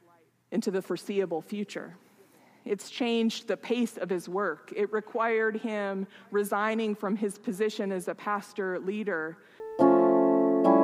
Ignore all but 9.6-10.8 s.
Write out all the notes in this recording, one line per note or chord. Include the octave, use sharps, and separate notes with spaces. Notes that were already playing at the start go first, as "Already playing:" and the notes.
Already playing: A4
F3 A3 C#4 F4
G3 C#4 E4